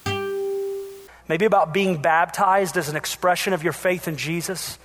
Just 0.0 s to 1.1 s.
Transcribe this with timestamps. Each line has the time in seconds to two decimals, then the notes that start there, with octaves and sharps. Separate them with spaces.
0.06 G4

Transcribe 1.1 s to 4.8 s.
maybe about being baptized as an expression of your faith in Jesus.